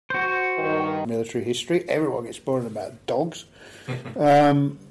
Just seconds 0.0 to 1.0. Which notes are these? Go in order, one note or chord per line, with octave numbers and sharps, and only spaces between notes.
F#4 C5
G2 D#3